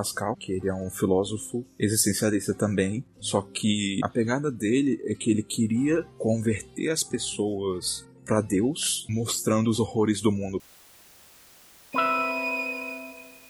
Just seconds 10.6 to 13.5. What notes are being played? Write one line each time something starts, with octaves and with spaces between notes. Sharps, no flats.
C4 B4 E5 D#7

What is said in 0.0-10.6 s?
Pascal, que ele é um filósofo existencialista também. Só que a pegada dele é que ele queria converter as pessoas pra Deus, mostrando os horrores do mundo